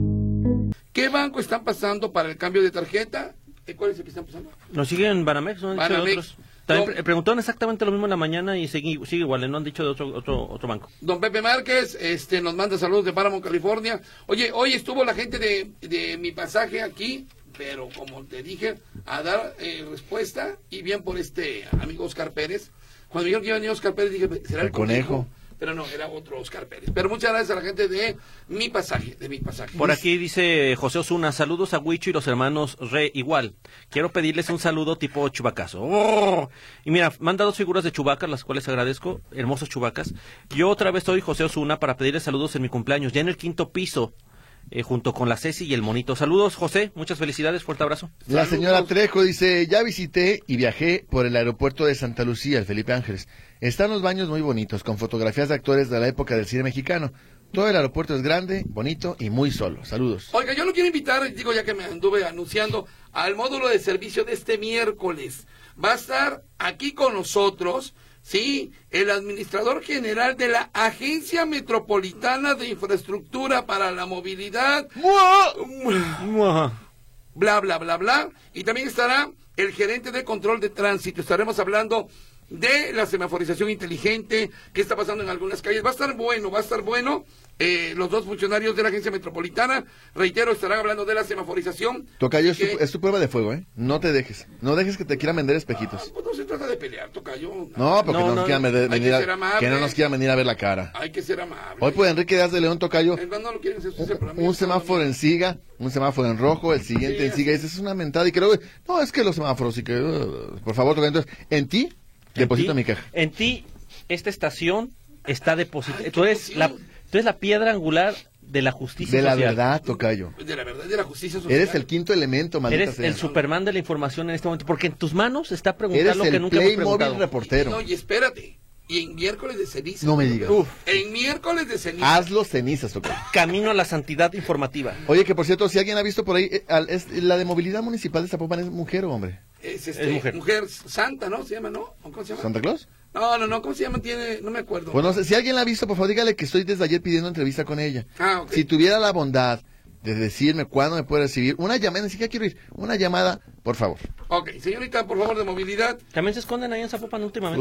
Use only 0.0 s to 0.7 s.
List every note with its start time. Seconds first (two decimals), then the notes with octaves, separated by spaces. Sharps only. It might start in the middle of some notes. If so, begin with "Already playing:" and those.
Already playing: G#1 G#2
0.45 B3